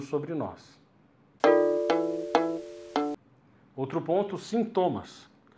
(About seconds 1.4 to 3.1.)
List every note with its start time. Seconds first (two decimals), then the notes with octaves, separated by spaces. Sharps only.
1.44 D#3 F4 A4 D5
1.90 E3
2.35 E3
2.96 D3